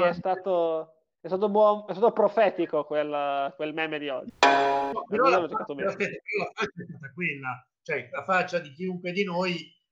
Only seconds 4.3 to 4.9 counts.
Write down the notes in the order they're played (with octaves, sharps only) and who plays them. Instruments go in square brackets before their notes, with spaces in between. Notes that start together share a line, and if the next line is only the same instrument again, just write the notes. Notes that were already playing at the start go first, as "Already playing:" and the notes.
[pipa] C#3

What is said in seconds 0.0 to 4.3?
è stato è stato, buon, è stato profetico quel, quel, meme di oggi.